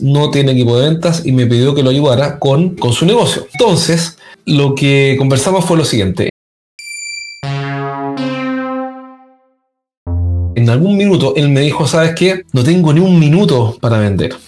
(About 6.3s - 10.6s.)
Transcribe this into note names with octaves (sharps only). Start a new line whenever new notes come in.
D7
C#3
C4
F2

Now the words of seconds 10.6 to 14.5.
En algún minuto él me dijo, ¿sabes qué? No tengo ni un minuto para vender.